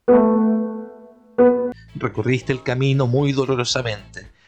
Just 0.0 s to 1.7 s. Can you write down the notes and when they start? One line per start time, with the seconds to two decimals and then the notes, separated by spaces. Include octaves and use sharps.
0.08 B3
0.12 A3
1.38 B3